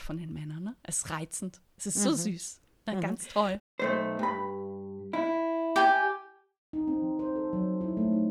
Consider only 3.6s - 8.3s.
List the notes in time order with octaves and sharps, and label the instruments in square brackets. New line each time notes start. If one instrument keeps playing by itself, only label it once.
[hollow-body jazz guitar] B1 A3 C5
G2 B5
E4
[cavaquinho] G4 G#5
[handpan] D#4
C4
F3
C5
A4
F#3
E4
A3
D#4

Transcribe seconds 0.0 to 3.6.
von den Männern. Ne? Es ist reizend. Es ist so süß. Ne? Ganz toll.